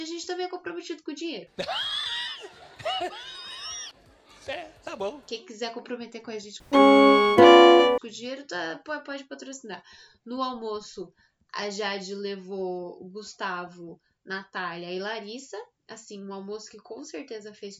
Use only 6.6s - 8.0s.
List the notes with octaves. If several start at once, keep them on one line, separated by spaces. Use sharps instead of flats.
G#3 C#4 C#6
B3 C#4 F4 D5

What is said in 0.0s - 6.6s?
e a gente também é comprometido com o dinheiro. É, tá bom. Quem quiser comprometer com a gente